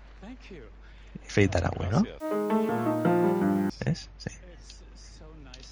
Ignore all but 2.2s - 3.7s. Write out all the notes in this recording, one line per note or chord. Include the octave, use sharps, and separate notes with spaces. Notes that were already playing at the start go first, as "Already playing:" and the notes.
Already playing: D#4
G#3
A3
A#2
D#4
F3
G3
G2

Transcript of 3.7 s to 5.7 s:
¿Es? Sí.